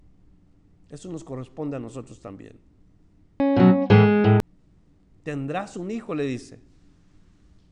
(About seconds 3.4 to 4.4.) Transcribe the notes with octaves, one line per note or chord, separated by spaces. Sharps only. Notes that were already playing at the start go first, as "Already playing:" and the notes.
Already playing: C#4
B2 F#3
A2 E3 G#3
A2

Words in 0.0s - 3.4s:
Eso nos corresponde a nosotros también.